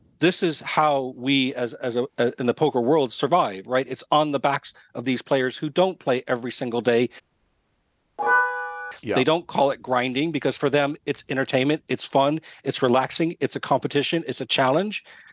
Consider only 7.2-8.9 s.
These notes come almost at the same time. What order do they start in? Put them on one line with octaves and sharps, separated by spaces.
G#5 D5 B4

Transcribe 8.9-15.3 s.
Yeah. they don't call it grinding because for them it's entertainment it's fun it's relaxing it's a competition it's a challenge